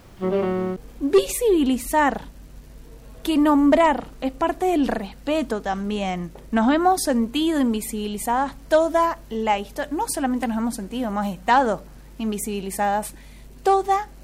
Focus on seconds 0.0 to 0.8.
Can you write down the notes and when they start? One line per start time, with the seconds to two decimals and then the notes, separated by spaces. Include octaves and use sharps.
0.20 A2 F#3
0.31 G3
0.37 A2 F#3
0.54 A2